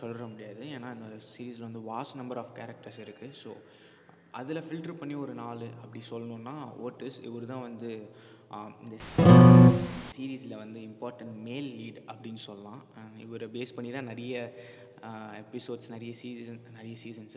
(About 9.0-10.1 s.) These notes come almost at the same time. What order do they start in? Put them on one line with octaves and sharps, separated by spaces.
E3 F#2 F3 B2